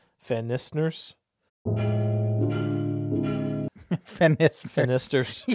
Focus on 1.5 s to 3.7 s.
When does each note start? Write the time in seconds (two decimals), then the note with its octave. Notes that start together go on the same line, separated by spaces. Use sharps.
1.65 A2 F3 G#3
2.38 D3 G#3 D4 F4
3.11 D3 G#3 C4 E4